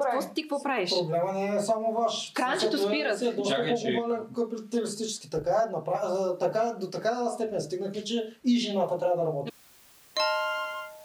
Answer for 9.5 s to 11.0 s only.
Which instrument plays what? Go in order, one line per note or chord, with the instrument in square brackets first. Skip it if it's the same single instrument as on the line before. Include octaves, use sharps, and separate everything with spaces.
[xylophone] D#5 A5 [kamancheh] C6 F6